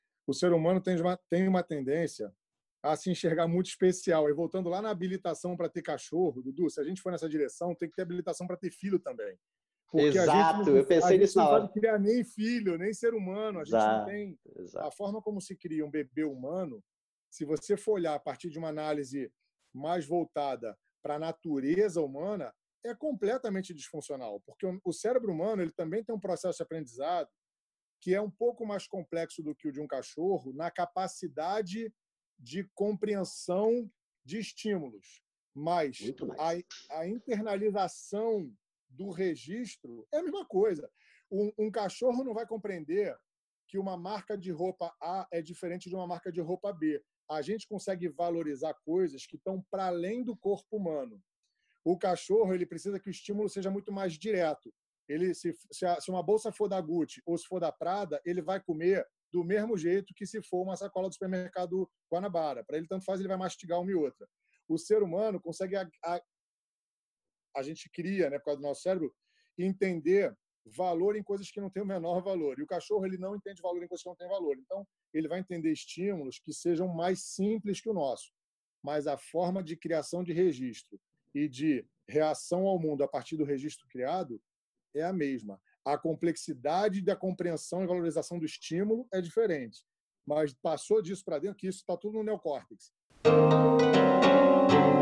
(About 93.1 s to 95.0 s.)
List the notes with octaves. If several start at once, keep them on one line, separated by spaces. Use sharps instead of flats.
D#3 A#3 C4
D#4
B4 F#5
F#3 G3 C4 F4
F#3 G3 C4 C#4 F4 F#4
D3 F#3 G3 C4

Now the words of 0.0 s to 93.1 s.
O ser humano tem uma, tem uma tendência a se enxergar muito especial. E voltando lá na habilitação para ter cachorro, Dudu, se a gente for nessa direção, tem que ter habilitação para ter filho também. Porque Exato, não, eu pensei nisso na hora. não criar nem filho, nem ser humano. A gente Exato. não tem. Exato. A forma como se cria um bebê humano, se você for olhar a partir de uma análise mais voltada para a natureza humana, é completamente disfuncional. Porque o cérebro humano ele também tem um processo de aprendizado que é um pouco mais complexo do que o de um cachorro na capacidade de compreensão de estímulos. Mas a, a internalização do registro é a mesma coisa. Um, um, cachorro não vai compreender que uma marca de roupa A é diferente de uma marca de roupa B. A gente consegue valorizar coisas que estão para além do corpo humano. O cachorro ele precisa que o estímulo seja muito mais direto. Ele se, se, a, se uma bolsa for da Gucci ou se for da Prada, ele vai comer do mesmo jeito que se for uma sacola do supermercado Guanabara. Para ele tanto faz, ele vai mastigar uma e outra. O ser humano consegue a, a, a gente cria, né, por causa do nosso cérebro, entender valor em coisas que não têm o menor valor. E o cachorro ele não entende valor em coisas que não têm valor. Então, ele vai entender estímulos que sejam mais simples que o nosso. Mas a forma de criação de registro e de reação ao mundo a partir do registro criado é a mesma. A complexidade da compreensão e valorização do estímulo é diferente. Mas passou disso para dentro, que isso está tudo no neocórtex.